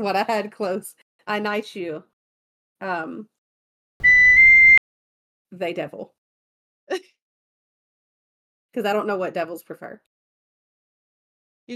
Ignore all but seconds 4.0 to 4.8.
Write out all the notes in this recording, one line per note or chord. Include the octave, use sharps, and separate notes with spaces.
B6
C7